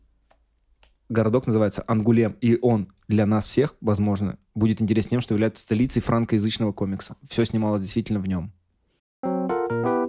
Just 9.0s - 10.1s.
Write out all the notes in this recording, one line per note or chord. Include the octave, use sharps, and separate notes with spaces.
F#3 C4
F4 A4 A#4 F#5
A#2 A#4
B3 E4 G4 B4